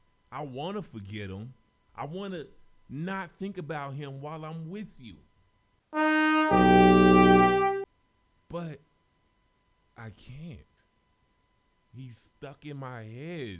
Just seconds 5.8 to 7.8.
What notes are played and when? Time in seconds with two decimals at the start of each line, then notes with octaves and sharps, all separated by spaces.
5.95 D#4
6.51 B1 G4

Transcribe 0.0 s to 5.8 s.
I want to forget him. I want to not think about him while I'm with you,